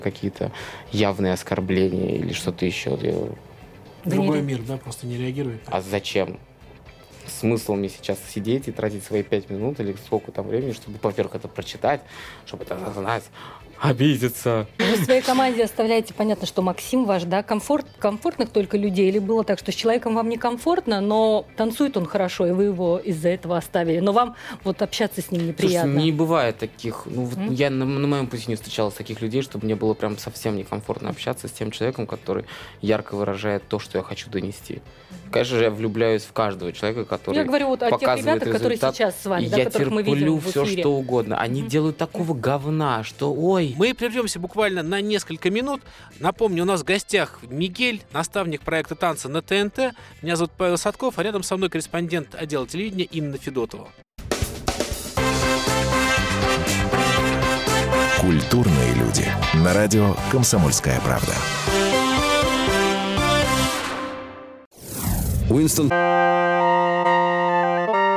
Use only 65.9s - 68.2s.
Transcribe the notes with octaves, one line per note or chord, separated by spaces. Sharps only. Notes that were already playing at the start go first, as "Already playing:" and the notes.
Already playing: F3 G5
A#5
F3 A#5
A5
G5
A5
A3
G3 A#5